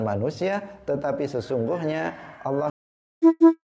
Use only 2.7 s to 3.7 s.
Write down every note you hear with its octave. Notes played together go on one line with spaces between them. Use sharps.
E4
E4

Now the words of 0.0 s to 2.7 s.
manusia tetapi sesungguhnya Allah